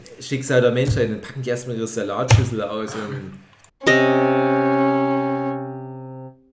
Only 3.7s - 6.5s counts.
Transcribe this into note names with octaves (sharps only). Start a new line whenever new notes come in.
C3 C#4 D#5